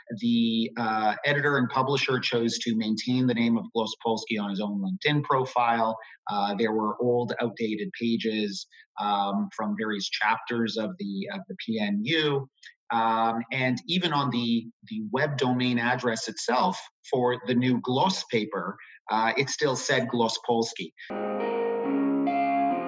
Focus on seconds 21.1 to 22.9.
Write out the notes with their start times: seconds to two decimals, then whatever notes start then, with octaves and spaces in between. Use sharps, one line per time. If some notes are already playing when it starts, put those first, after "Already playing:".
Already playing: A#2 G#3 C4
21.40 A#4
21.84 C#3 G#3 C#4
22.27 F5
22.70 C3 F3 C4